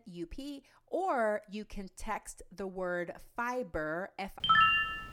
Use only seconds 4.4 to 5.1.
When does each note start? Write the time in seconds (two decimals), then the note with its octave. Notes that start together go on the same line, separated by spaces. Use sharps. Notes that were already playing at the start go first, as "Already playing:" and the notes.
4.44 G7
4.49 E6
4.55 A6
4.61 F7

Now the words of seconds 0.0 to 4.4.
U P, or you can text the word fiber, F